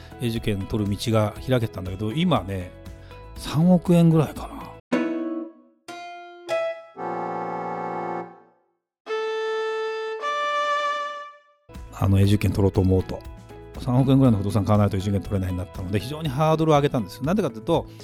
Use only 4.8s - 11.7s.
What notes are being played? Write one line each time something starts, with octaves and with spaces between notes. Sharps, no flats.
B3 D#4 E4 B4 C#5
F4
E5 G#5
A#2 F3 B3 C#4 G4 A4
A4
D5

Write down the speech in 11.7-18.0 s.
あの永住権取ろうと思うと。3億円ぐらいの不動産買わないと永住権取れないんだったので非常にハードルを上げたんですなんでかというと